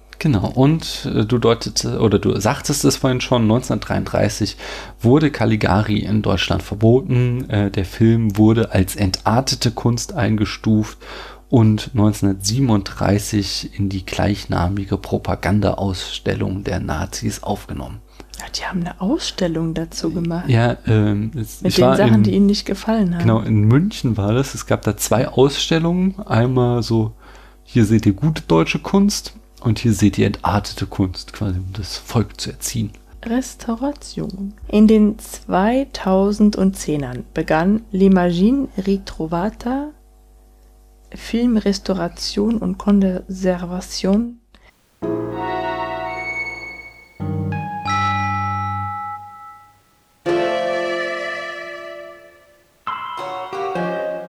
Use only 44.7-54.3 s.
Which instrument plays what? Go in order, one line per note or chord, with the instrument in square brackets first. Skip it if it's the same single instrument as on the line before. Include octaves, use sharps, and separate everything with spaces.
[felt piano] A#1 E4 G#4
[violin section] F#4 E5 A#5
C#7
[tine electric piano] G2 D#3 F#3
G#5
[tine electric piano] G2 [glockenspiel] G#5 E6 B6
[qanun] F3 A3 [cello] D5 E5
[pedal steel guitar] B5 C6 E6
[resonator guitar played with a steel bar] A#2 F#4 C#5
[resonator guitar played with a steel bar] A#3 F#4 [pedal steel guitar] G4
[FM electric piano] F3 [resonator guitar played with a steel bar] C#4 [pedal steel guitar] C5 D#5